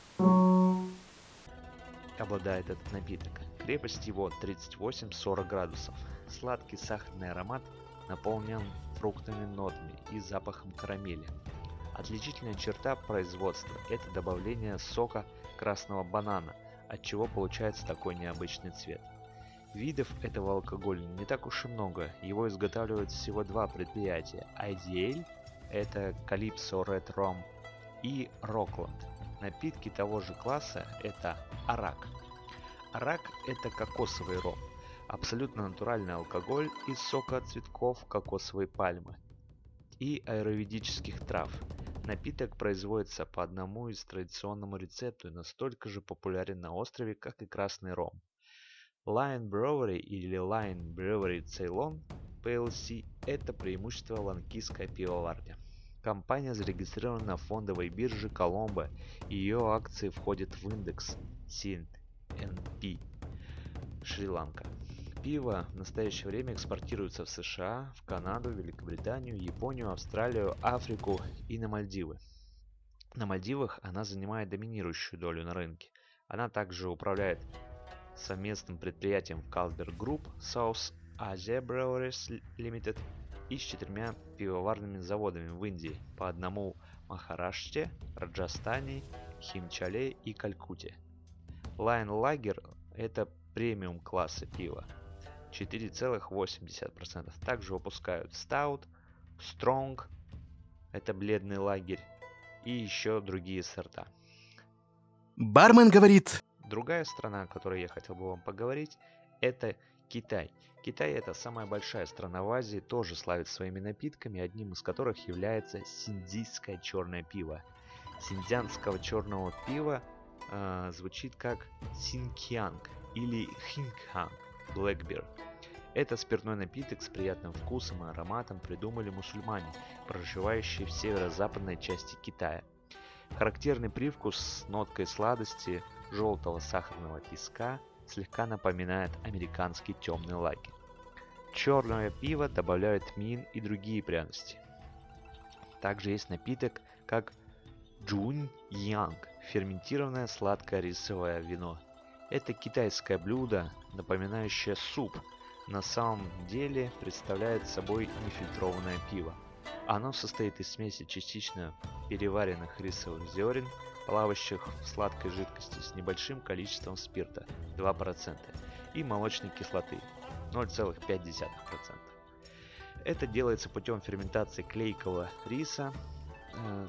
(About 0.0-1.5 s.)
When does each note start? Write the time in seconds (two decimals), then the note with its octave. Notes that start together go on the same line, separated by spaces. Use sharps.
0.19 F#3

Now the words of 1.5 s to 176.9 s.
обладает этот напиток. Крепость его 38-40 градусов. Сладкий сахарный аромат наполнен фруктовыми нотами и запахом карамели. Отличительная черта производства– это добавление сока красного банана, от чего получается такой необычный цвет. Видов этого алкоголя не так уж и много, его изготавливают всего два предприятия– IDL– это Calypso Red Rum и Rockland. Напитки того же класса– это арак. Арак– это кокосовый ром, абсолютно натуральный алкоголь из сока цветков кокосовой пальмы и аэроведических трав. Напиток производится по одному из традиционному рецепту и настолько же популярен на острове, как и красный ром. Lion Brewery или Lion Brewery Ceylon PLC– это преимущество ланкийской пивоварни. Компания зарегистрирована на фондовой бирже Коломбо, и ее акции входят в индекс CNP Шри-Ланка. Пиво в настоящее время экспортируется в США, в Канаду, Великобританию, Японию, Австралию, Африку и на Мальдивы. На Мальдивах она занимает доминирующую долю на рынке. Она также управляет совместным предприятием Carlsberg Group South Asia Breweries Limited и с четырьмя пивоварными заводами в Индии, по одному в Махараште, Раджастане, Химчале и Калькутте. Line Lager– это премиум класса пива, 4,8%. Также выпускают Stout, Strong– это бледный лагерь, и еще другие сорта. Бармен говорит. Другая страна, о которой я хотел бы вам поговорить, это Китай. Китай это самая большая страна в Азии, тоже славит своими напитками, одним из которых является синдийское черное пиво. Синдианского черного пива э, звучит как синкьянг или хинкханг, blackbeer. Это спиртной напиток с приятным вкусом и ароматом придумали мусульмане, проживающие в северо-западной части Китая. Характерный привкус с ноткой сладости желтого сахарного песка слегка напоминает американский темный лагерь. Черное пиво добавляют мин и другие пряности. Также есть напиток, как Джун Янг, ферментированное сладкое рисовое вино. Это китайское блюдо, напоминающее суп, на самом деле представляет собой нефильтрованное пиво. Оно состоит из смеси частично переваренных рисовых зерен, плавающих в сладкой жидкости с небольшим количеством спирта 2% и молочной кислоты 0,5%. Это делается путем ферментации клейкого риса э,